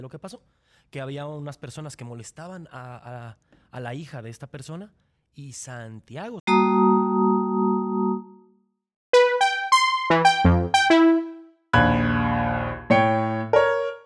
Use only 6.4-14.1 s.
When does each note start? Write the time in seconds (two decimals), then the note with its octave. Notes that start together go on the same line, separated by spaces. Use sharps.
6.47 G3 A#3 F#4 A5 A#5 D#6
9.13 B4
9.41 G5
9.72 C6
10.10 E3
10.25 G5
10.45 F2
10.74 G5
10.90 E4
11.73 A#1 D#2 B5 F#6 G#6
12.90 A2 C#5 G5 C#7
13.53 A#4 C#5